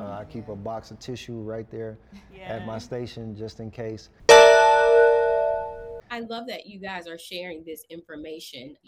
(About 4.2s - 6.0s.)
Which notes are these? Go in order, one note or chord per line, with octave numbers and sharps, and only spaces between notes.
A#4 D5 E5 A5 F#6